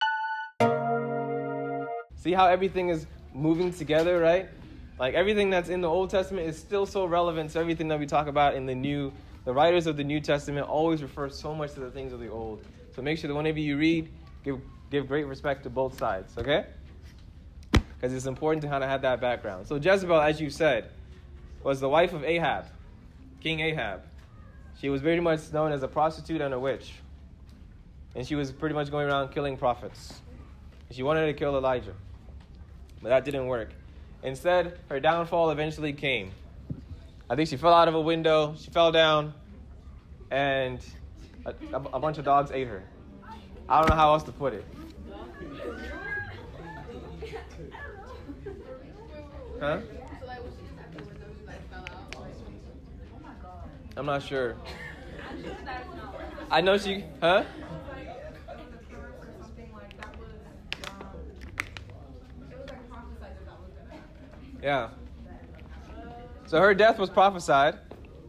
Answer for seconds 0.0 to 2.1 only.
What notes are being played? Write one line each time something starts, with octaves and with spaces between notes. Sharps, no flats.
A5 F#6
C#3 A#3 C#4 A#4 D#5 F5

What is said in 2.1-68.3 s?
See how everything is moving together, right? Like everything that's in the Old Testament is still so relevant to everything that we talk about in the New. The writers of the New Testament always refer so much to the things of the Old. So make sure that whenever you read, give give great respect to both sides. Okay? because it's important to kind of have that background. So Jezebel, as you said, was the wife of Ahab, King Ahab. She was very much known as a prostitute and a witch, and she was pretty much going around killing prophets. She wanted to kill Elijah, but that didn't work. Instead, her downfall eventually came. I think she fell out of a window. She fell down, and a, a, bunch of dogs ate her. I don't know how else to put it. Huh? I'm not sure. I know she, huh? something like that was um, it was like prophesied that that was gonna happen. Yeah. So her death was prophesied